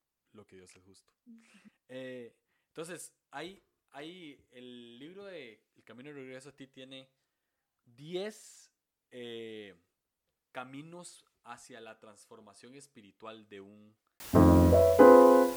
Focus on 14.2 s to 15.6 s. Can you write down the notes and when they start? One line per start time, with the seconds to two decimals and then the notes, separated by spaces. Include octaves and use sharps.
14.33 A1 F2 D#3
14.71 B4 C#5 E5
14.99 C4 F4 G#4 B4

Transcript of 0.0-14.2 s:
lo que Dios es justo. Eh, entonces, hay, hay el libro de El Camino de Regreso a ti tiene 10 eh, caminos hacia la transformación espiritual de un